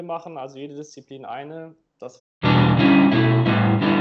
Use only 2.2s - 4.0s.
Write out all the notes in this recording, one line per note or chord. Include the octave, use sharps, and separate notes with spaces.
E2 B2 G3 B3 D4
D3 G3 C#4 E4
B2 A3 E4
A2 G3 B3 E4
D3 G3 B3 E4